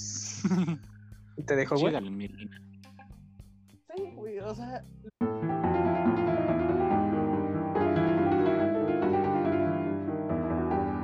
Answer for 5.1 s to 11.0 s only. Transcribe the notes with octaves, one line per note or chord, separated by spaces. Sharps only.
A2 A4
E3
G4
F2 F#4
F4
F2 E4
F4
A2 F4
F4
E3 E4
D#4
E2 E4
F4
E2 F#4
G4
G#2 G4
D#3
G2
E3
G2 G#4
F4
E4
E3 E4
F4
G2 F4
G4
F#4
D#3
E4
G#2 E4
A4
D#3
F4
G2 F#4
G4
D3 G4
F4
G2 E4
F4
E4
E3
G2
D#3
E2 E4
E4
E2
F#4
G2 G4